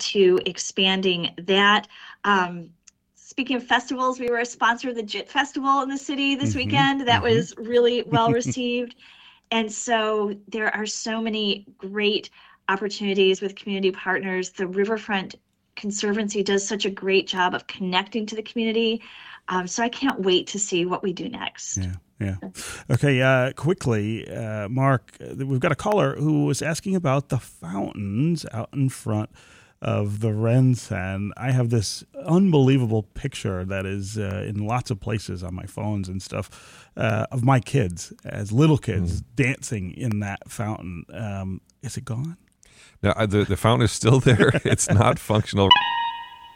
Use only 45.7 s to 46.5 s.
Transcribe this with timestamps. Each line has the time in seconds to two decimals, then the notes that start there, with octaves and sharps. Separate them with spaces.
45.71 B5
45.76 G#5
45.81 A#5